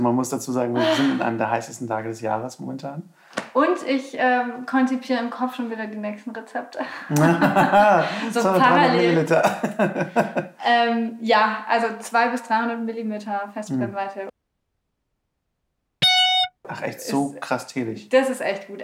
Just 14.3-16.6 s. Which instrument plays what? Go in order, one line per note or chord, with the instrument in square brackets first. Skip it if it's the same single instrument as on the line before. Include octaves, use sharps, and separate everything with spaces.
[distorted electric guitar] F#5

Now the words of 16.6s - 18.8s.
Ach echt, so Ist, krass tätig. das ist echt gut.